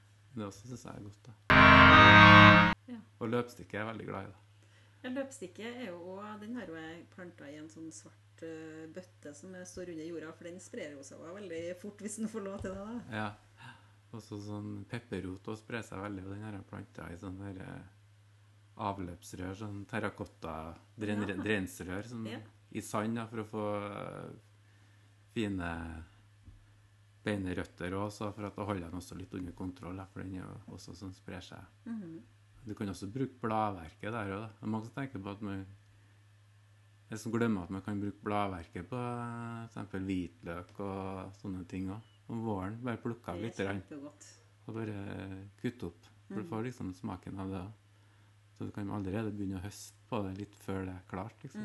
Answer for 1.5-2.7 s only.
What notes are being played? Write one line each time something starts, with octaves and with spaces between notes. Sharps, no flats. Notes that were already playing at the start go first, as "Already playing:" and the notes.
Already playing: F2 C3 D#3 G#3 C4
C#6
G#2 F3 G#3 D#4 D#6
C#6